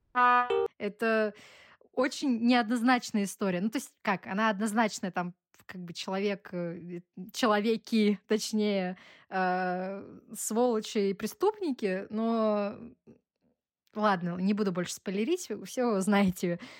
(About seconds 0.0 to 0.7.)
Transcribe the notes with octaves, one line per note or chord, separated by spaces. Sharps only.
B3
G4 A#4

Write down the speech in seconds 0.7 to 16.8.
Это очень неоднозначная история. Ну, то есть, как, она однозначная, там, как бы человек, э, человеки, точнее, э, сволочи и преступники, но ладно, не буду больше спойлерить, все знаете